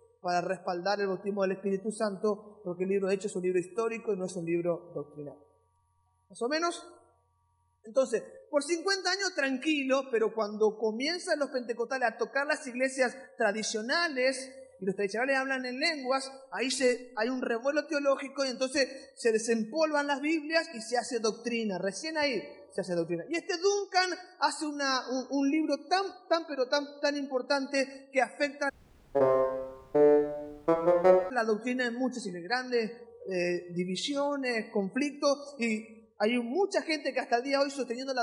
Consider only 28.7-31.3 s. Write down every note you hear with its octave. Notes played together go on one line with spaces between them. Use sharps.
C#3
C3
D3
E3
F3
F#3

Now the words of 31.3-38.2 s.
la doctrina en muchas iglesias, grandes eh, divisiones, conflictos y hay mucha gente que hasta el día de hoy sosteniendo la